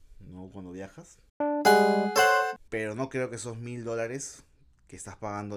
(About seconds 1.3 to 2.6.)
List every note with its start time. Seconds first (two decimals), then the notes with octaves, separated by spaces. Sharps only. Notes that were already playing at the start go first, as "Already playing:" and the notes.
1.40 D4
1.65 G3 G#3 G#4 F#5 G#5
2.16 A4 C5 C#5 F#5 C6 F#6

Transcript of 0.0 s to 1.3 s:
¿no? Cuando viajas.